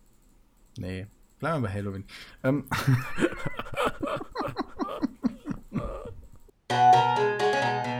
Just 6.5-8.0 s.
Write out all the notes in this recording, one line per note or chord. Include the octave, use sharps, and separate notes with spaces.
B2 F#4
B2 A#4
G#3
G#3 F#4
C#4
B2 D#4
B2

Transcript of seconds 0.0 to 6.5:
Nee. Bleiben wir bei Halloween. Ähm.